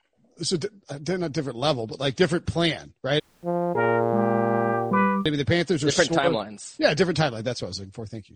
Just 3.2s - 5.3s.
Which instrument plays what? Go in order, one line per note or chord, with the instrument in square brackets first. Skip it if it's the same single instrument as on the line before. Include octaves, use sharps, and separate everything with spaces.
[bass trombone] F3
[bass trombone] A#2 [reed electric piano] G#4 [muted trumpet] A#4
[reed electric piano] G#3 [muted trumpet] G4
[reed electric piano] G3 D6 [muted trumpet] B4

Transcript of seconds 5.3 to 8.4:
I mean, the Panthers are different timelines. Of, yeah, different timeline. That's what I was looking for. Thank you.